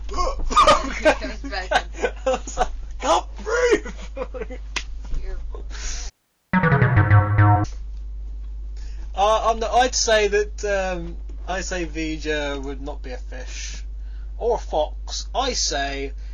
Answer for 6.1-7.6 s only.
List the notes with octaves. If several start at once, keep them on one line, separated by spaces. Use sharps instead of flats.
F#3
E3
C#3
B2
G#2
G#2
G#2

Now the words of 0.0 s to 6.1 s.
Comes back. I was like, can't breathe.